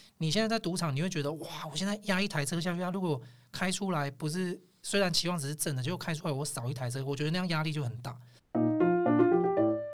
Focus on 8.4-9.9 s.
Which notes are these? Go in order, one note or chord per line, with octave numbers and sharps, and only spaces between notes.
A#2 D#4
F3 F4
A#2 D4
F4
F3 G4
G4
A2 D5